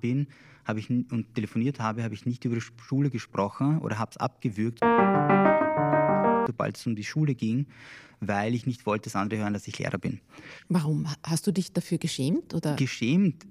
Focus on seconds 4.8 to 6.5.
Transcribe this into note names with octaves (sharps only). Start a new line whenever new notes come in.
A#3
G3
D3
G3
D#4
D#4
D3
D#4
G3
A#3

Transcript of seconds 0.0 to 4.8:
bin habe ich, und telefoniert habe, habe ich nicht über die Schule gesprochen oder habe es abgewürgt,